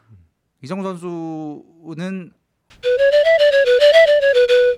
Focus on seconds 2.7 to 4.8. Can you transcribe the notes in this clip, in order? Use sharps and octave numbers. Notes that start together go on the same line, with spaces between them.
B4
C#5
D5
E5
D5
C#5
B4
D5
E5
D5
C#5
B4
B4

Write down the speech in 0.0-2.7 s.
이정우 선수는